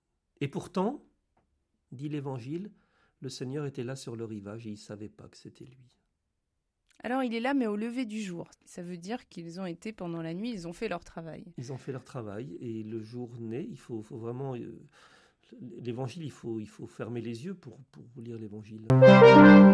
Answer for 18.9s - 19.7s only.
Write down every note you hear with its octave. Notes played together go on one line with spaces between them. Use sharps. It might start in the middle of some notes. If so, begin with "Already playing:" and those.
Already playing: C3
C5
G3
A#4
D4
C5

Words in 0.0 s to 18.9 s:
Et pourtant, dit l'Évangile, le Seigneur était là sur le rivage et il ne savait pas que c'était lui. Alors il est là, mais au lever du jour. Ça veut dire qu'ils ont été pendant la nuit, ils ont fait leur travail. Ils ont fait leur travail et le jour naît, il faut, vraiment... Euh, l'évangile, il faut, il faut fermer les yeux pour, pour lire l'évangile.